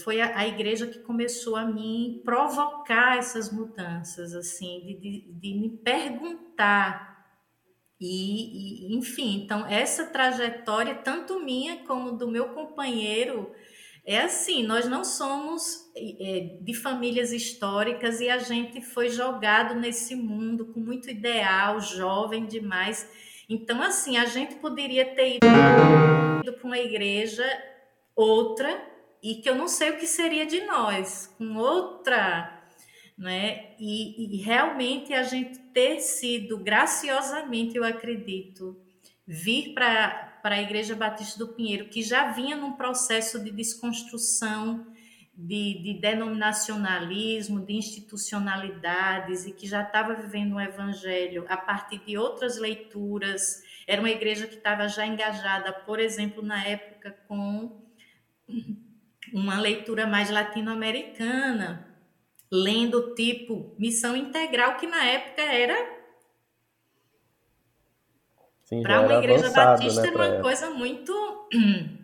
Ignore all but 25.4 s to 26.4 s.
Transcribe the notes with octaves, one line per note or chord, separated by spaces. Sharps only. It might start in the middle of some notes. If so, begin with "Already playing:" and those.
A#3
C#3
B3
D#3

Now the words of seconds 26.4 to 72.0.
ido para uma igreja outra e que eu não sei o que seria de nós, com outra, né? E, e realmente a gente ter sido graciosamente, eu acredito, vir para para a Igreja Batista do Pinheiro, que já vinha num processo de desconstrução de, de denominacionalismo, de institucionalidades e que já estava vivendo um evangelho a partir de outras leituras. Era uma igreja que estava já engajada, por exemplo, na época com uma leitura mais latino-americana, lendo tipo missão integral, que na época era para uma igreja avançado, batista né, era uma coisa muito